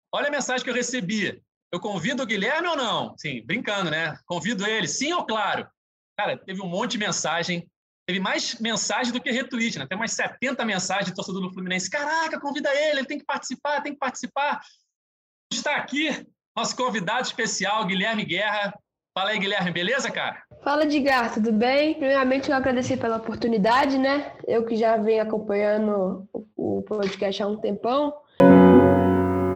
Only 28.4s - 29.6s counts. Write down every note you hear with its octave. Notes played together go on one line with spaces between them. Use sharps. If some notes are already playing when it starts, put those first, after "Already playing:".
Already playing: C#3 F#3 B4
F#2
C#3 F#3